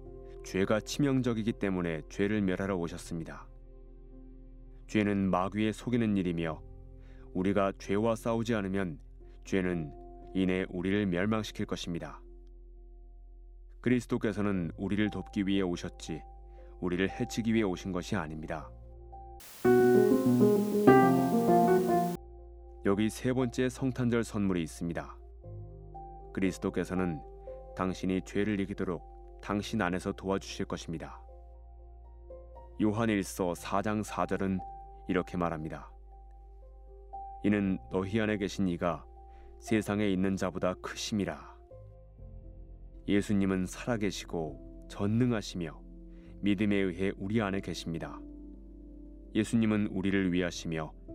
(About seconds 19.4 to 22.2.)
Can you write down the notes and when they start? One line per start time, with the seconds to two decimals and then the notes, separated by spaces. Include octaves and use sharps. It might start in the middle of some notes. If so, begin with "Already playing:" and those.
19.65 B2 F#4
19.80 B2
19.95 G#3
20.11 C4
20.26 B2
20.40 G#3
20.56 G#3
20.72 G#3
20.87 C3 G4
21.02 F3
21.18 F3
21.32 A#3
21.48 F3 F4
21.62 A#3
21.68 F#4
21.78 F3
21.88 F4
21.93 F3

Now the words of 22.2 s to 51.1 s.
여기 세 번째 성탄절 선물이 있습니다. 그리스도께서는 당신이 죄를 이기도록 당신 안에서 도와주실 것입니다. 요한일서 4장 4절은 이렇게 말합니다. 이는 너희 안에 계신 이가 세상에 있는 자보다 크심이라. 예수님은 살아계시고 전능하시며 믿음에 의해 우리 안에 계십니다. 예수님은 우리를 위하시며